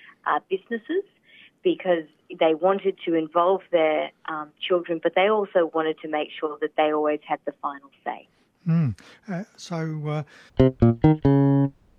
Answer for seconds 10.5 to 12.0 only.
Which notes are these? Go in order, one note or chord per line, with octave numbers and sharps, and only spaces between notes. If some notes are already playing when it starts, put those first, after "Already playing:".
C3
A#2
D#3
C#3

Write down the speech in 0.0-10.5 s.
uh, businesses because they wanted to involve their um, children, but they also wanted to make sure that they always had the final say. Mm. Uh, so, uh,